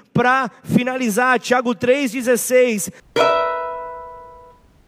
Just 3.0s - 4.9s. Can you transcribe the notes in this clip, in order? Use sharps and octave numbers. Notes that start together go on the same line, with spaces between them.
A#4 B4 D#5 E5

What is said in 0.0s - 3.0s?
para finalizar, Tiago 3,16